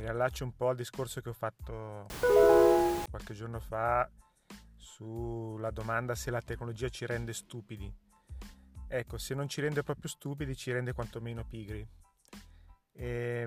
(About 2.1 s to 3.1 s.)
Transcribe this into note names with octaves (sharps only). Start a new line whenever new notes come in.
B4
G#4
E5
F4
G#5